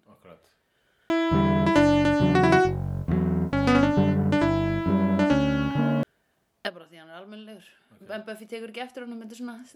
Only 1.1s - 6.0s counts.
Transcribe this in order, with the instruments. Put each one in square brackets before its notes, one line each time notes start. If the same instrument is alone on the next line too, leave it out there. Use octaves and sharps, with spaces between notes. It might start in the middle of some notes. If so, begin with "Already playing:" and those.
Already playing: [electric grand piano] E4
[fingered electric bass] E2 D3 G3
[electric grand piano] E4
[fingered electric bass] F#1 [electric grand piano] D4
[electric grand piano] D4
[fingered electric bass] E2 C#3 F#3
[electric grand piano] F#4
E4
F#4
[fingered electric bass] F#1
E2 C#3 F#3
[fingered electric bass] G1 [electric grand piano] C#4
[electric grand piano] B3
C#4
D4
[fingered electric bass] F#2 D3 G3
[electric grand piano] D4
[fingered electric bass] G1 [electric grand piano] E4
[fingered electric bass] F#2 D3 G3
[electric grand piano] D4
[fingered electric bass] D2 [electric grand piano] C#4
[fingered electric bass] D3 A#3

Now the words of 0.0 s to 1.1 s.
Akkurat.